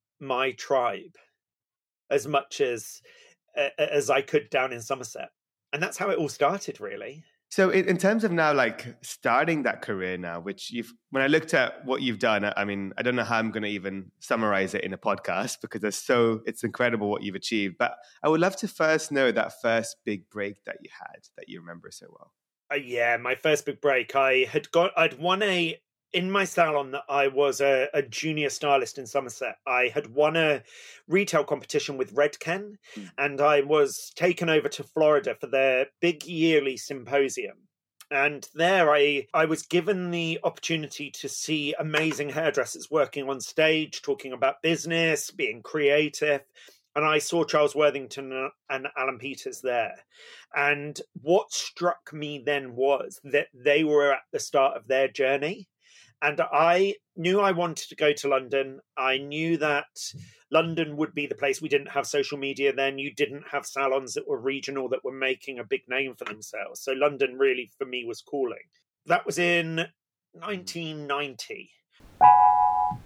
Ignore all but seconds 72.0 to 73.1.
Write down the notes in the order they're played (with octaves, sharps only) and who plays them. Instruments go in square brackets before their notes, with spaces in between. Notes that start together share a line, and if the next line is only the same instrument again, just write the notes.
[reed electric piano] F#5 G#5 B5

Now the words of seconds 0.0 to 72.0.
my tribe as much as as I could down in Somerset. And that's how it all started, really. So in, terms of now, like starting that career now, which you've, when I looked at what you've done, I mean, I don't know how I'm going to even summarize it in a podcast because it's so, it's incredible what you've achieved. But I would love to first know that first big break that you had that you remember so well. Uh, yeah, my first big break. I had got, I'd won a in my salon that I was a, a, junior stylist in Somerset. I had won a retail competition with Redken, mm. and I was taken over to Florida for their big yearly symposium. And there I, I was given the opportunity to see amazing hairdressers working on stage, talking about business, being creative. And I saw Charles Worthington and Alan Peters there. And what struck me then was that they were at the start of their journey and I knew I wanted to go to London. I knew that London would be the place. We didn't have social media then. You didn't have salons that were regional that were making a big name for themselves. So London really, for me, was calling. That was in 1990.